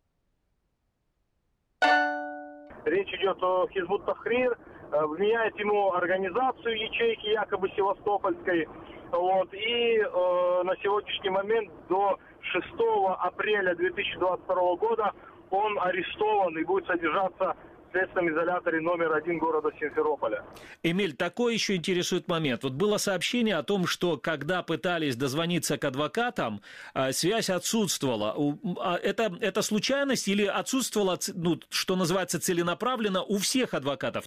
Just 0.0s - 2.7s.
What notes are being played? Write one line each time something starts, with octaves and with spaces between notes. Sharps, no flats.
D4 F#5